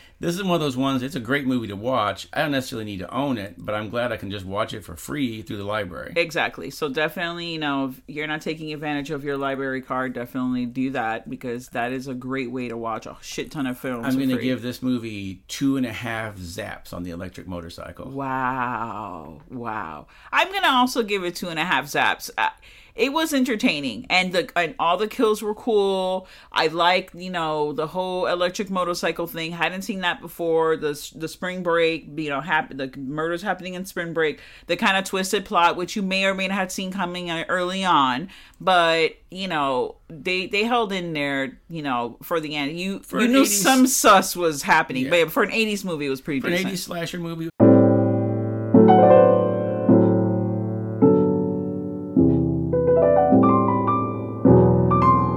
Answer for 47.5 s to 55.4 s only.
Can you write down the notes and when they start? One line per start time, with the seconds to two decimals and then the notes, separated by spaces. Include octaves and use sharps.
47.60 A2 G3 C4 D5
48.74 A2 F#3 A3
48.88 F#5
48.98 C5
49.03 D5
49.10 C5
49.16 B4
49.88 A2 F#3 A3 C4
51.02 G2 D3 F#3 B3 A4
52.16 E2 C3 E3
52.73 B4
52.87 B4
52.96 E5
53.02 D5
53.16 F#5
53.30 A2 G3 C4
53.43 D6
53.49 C6
53.68 B5
53.87 D6
54.45 E2 B2 F#3 B3
54.91 D6
55.02 C6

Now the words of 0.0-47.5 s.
this is one of those ones. It's a great movie to watch. I don't necessarily need to own it, but I'm glad I can just watch it for free through the library. Exactly. So definitely, you know, if you're not taking advantage of your library card, definitely do that because that is a great way to watch a shit ton of films. I'm going to give this movie two and a half zaps on the electric motorcycle. Wow, wow. I'm gonna also give it two and a half zaps. It was entertaining, and the and all the kills were cool. I like you know the whole electric motorcycle thing. Hadn't seen that before. The the spring break, you know, happen the murders happening in spring break. The kind of twisted plot, which you may or may not have seen coming uh, early on, but you know they they held in there. You know for the end, you you knew 80s some sus was happening, Yeah. but for an '80s movie, it was pretty For an 80s slasher movie, it